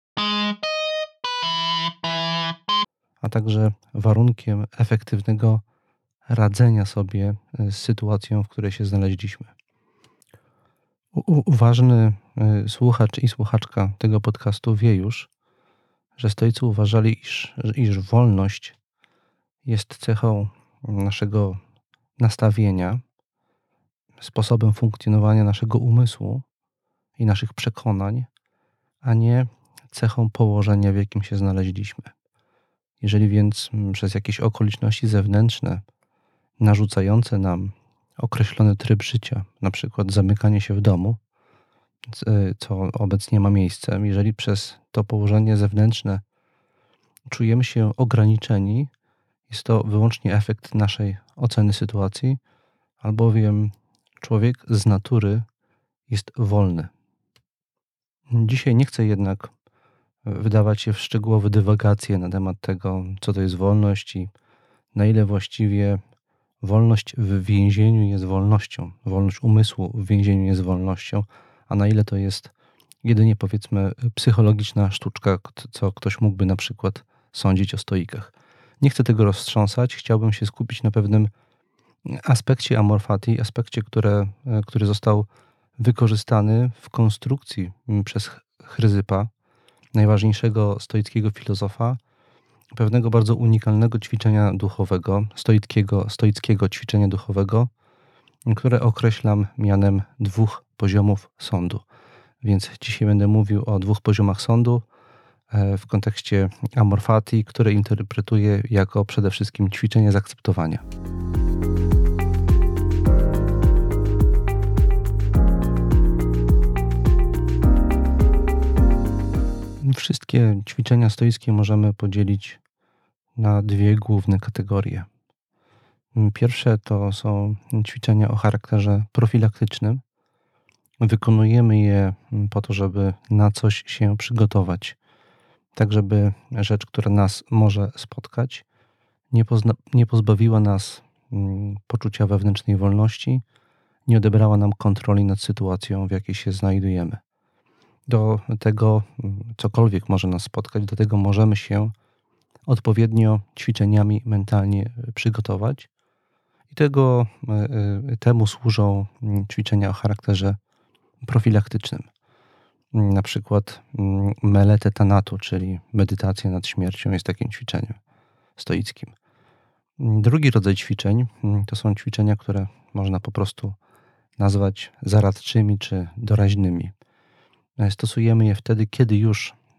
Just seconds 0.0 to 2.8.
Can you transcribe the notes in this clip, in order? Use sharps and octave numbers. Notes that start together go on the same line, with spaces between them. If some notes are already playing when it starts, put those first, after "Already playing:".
G#3
D#5
B4
E3
E3
G#3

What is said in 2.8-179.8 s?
a także warunkiem efektywnego radzenia sobie z sytuacją, w której się znaleźliśmy. Uważny y, słuchacz i słuchaczka tego podcastu wie już, że stoicy uważali, iż, iż wolność jest cechą naszego nastawienia, sposobem funkcjonowania naszego umysłu i naszych przekonań, a nie cechą położenia, w jakim się znaleźliśmy. Jeżeli więc przez jakieś okoliczności zewnętrzne narzucające nam określony tryb życia, na przykład zamykanie się w domu, co obecnie ma miejsce, jeżeli przez to położenie zewnętrzne czujemy się ograniczeni, jest to wyłącznie efekt naszej oceny sytuacji, albowiem człowiek z natury jest wolny. Dzisiaj nie chcę jednak wydawać się w szczegółowe dywagacje na temat tego, co to jest wolność i na ile właściwie wolność w więzieniu jest wolnością, wolność umysłu w więzieniu jest wolnością, a na ile to jest jedynie powiedzmy psychologiczna sztuczka, co ktoś mógłby na przykład sądzić o stoikach. Nie chcę tego roztrząsać, chciałbym się skupić na pewnym aspekcie amorfati, aspekcie, które, który został wykorzystany w konstrukcji przez Chryzypa, najważniejszego stoickiego filozofa, pewnego bardzo unikalnego ćwiczenia duchowego, stoickiego, stoickiego ćwiczenia duchowego, które określam mianem dwóch poziomów sądu. Więc dzisiaj będę mówił o dwóch poziomach sądu e, w kontekście amorfati, które interpretuję jako przede wszystkim ćwiczenie zaakceptowania. Wszystkie ćwiczenia stoickie możemy podzielić na dwie główne kategorie. Pierwsze to są ćwiczenia o charakterze profilaktycznym. Wykonujemy je po to, żeby na coś się przygotować, tak żeby rzecz, która nas może spotkać, nie, nie pozbawiła nas mm, poczucia wewnętrznej wolności, nie odebrała nam kontroli nad sytuacją, w jakiej się znajdujemy. Do tego, mm, cokolwiek może nas spotkać, do tego możemy się odpowiednio ćwiczeniami mentalnie przygotować. I tego, e, e, temu służą mm, ćwiczenia o charakterze profilaktycznym. Na przykład mm, melete tanatu, czyli medytacja nad śmiercią, jest takim ćwiczeniem stoickim. Drugi rodzaj ćwiczeń mm, to są ćwiczenia, które można po prostu nazwać zaradczymi czy doraźnymi. Stosujemy je wtedy, kiedy już